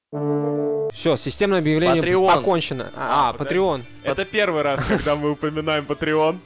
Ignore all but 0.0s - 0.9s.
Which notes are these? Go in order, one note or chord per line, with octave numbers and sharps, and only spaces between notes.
D3 A3
A3
A#3
A3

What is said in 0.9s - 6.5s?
Все, системное объявление Patreon. покончено. А, А. Patreon. Это первый раз, когда мы упоминаем Patreon.